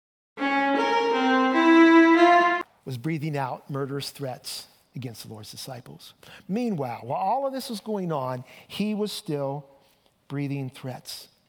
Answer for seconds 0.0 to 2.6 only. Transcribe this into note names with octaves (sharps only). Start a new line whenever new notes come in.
C#4
A#4
C4
E4
F4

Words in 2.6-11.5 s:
was breathing out murderous threats against the Lord's disciples. Meanwhile, while all of this was going on, he was still breathing threats.